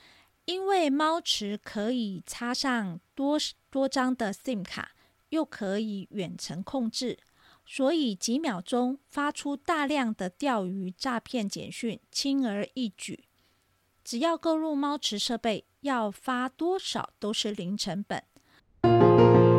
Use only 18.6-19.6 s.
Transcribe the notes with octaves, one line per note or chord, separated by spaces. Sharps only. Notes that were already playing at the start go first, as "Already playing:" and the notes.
A#2 F4
F3 G#4
A#2 A#4
F3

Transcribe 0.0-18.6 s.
因为猫池可以插上多多张的 SIM 卡，又可以远程控制，所以几秒钟发出大量的钓鱼诈骗简讯，轻而易举。只要购入猫池设备，要发多少都是零成本，